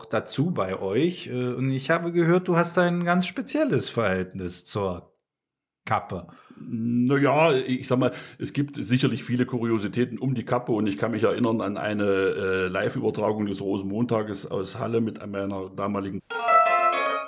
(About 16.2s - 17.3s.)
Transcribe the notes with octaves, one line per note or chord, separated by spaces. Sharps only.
A#4
A#3
E5
F4 E5
E5
C#4 D#5
D#5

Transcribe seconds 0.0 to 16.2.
dazu bei euch. Äh, und ich habe gehört, du hast ein ganz spezielles Verhältnis zur Kappe. Naja, ich sag mal, es gibt sicherlich viele Kuriositäten um die Kappe und ich kann mich erinnern an eine äh, Live-Übertragung des Rosenmontages aus Halle mit meiner damaligen